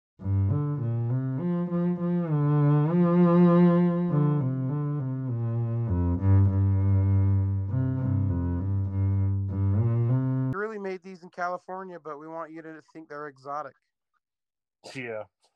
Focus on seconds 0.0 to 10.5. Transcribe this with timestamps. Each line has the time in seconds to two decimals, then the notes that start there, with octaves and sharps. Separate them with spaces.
0.20 G2
0.51 D3
0.81 A#2
1.11 C3
1.40 F3
1.70 F3
2.00 F3
2.31 D3
2.90 F3
4.10 D3
4.40 C3
4.69 D3
4.99 C3
5.30 A#2
5.89 F2
6.20 G2
6.50 G2
7.69 C3
8.00 G2
8.29 F2
8.59 G2
8.90 G2
9.49 G2
9.79 A#2
10.09 C3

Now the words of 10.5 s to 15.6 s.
really made these in California, but we want you to think they're exotic. Yeah.